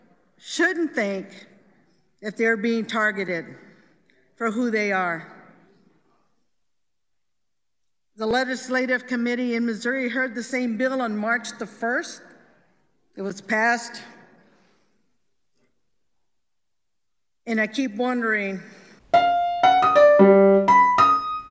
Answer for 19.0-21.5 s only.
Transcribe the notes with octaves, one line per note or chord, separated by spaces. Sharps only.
F5
F#5
D#6
D5
G3
B5
D#6